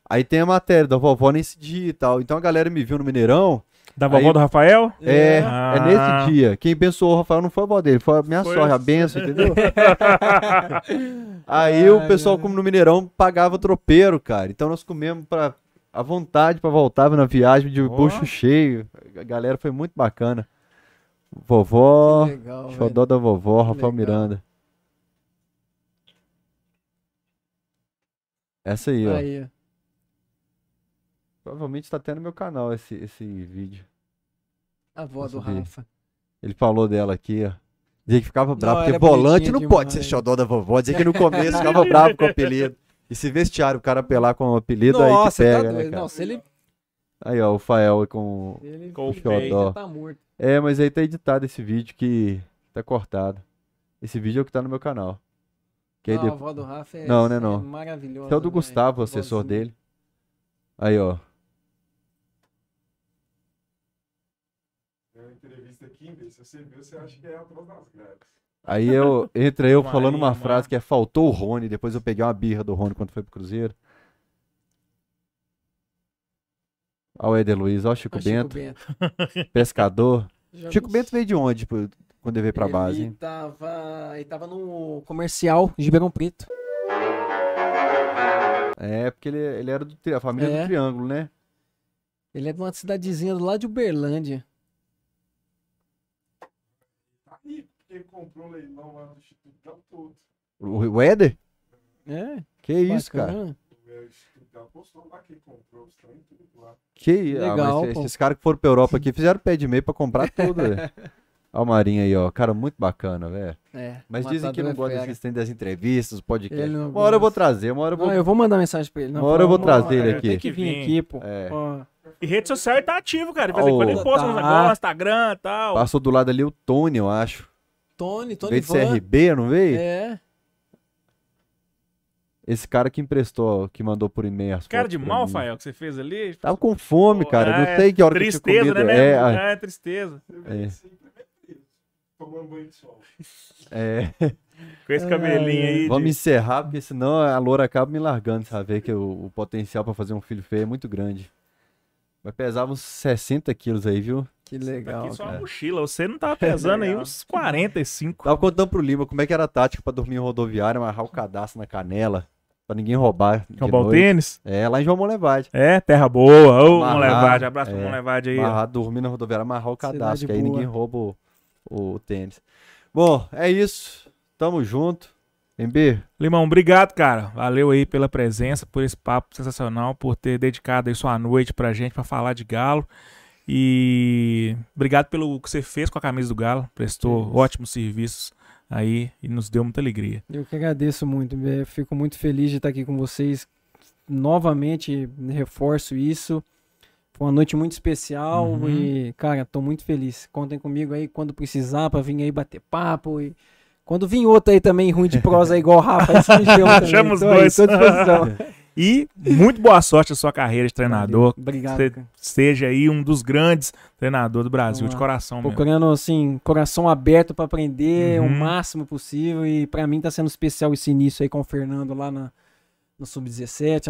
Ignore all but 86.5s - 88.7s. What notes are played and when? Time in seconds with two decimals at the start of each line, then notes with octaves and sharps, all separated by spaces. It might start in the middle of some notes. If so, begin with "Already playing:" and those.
Already playing: B4
86.62 D5
86.81 G4
86.89 G#2
86.99 A2 A#4
87.18 A#5
87.28 G2
87.36 C#5
87.55 F#2 F5
87.74 F#2 C#5
87.87 G#2
87.92 G2 F5
88.11 B2 C#5
88.25 A#2
88.30 F#5
88.39 G#2
88.48 A#2 G#4